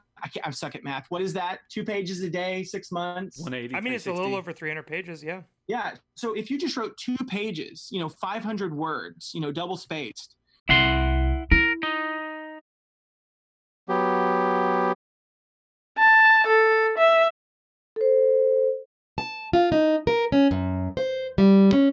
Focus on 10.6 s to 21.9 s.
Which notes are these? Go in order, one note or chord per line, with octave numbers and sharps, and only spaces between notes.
C2 E4 F#5 C6
E4 A#4
D#4
F#3 B3 G4
A5
A4
E5
A4 C5
A5
F4
D#4
A#4
C#4
F#2
C5
G3
C#4